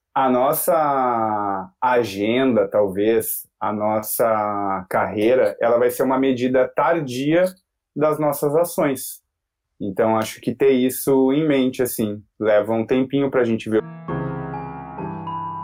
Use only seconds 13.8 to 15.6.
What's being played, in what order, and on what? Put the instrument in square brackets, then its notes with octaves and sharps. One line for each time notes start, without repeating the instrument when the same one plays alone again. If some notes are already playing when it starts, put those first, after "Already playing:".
Already playing: [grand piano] E3 A#3
[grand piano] C#2 C3 E3 G#3 [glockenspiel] C#6
[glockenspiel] G#5
[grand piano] G2 E3 G3 [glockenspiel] A5
[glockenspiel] B5